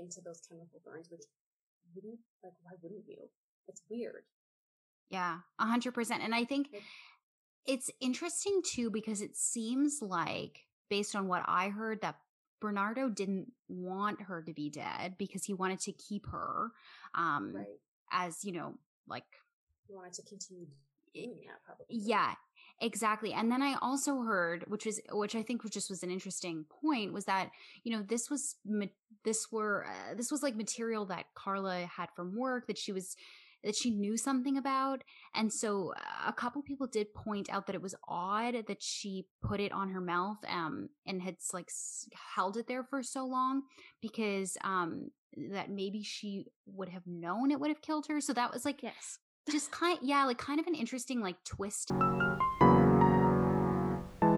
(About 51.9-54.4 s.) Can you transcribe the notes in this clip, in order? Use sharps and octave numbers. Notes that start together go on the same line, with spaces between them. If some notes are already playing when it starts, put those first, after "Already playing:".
Already playing: D#2 C#3 F#3
E6
F6
C6
E2 C#3 F#3 A#3 B5
A#5
E3 G#3 A5